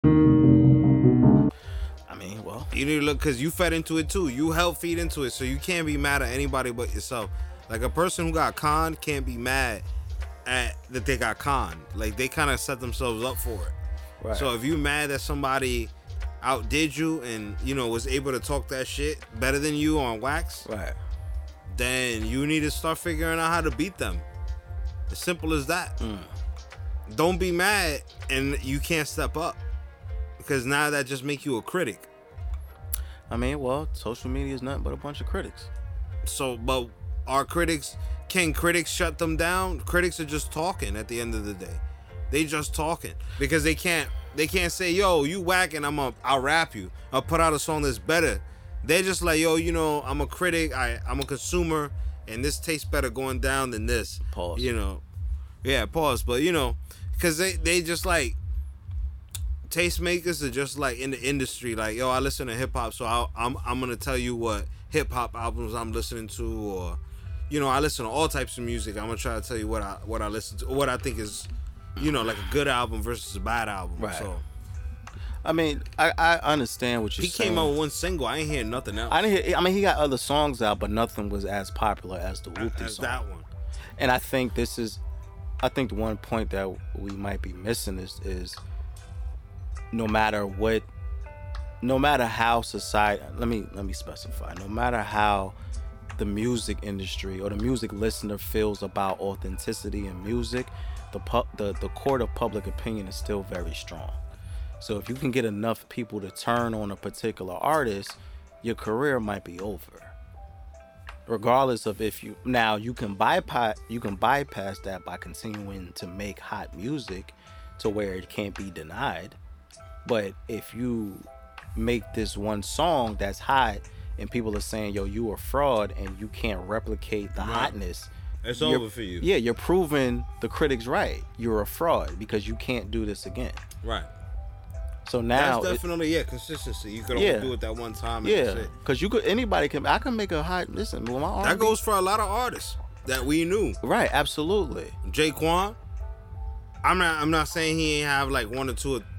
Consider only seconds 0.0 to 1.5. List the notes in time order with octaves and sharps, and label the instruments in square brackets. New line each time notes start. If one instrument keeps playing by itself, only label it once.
[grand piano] D#2 [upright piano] D#3
[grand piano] F1
F1
C2
C2
B2
[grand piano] C#2 [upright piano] D3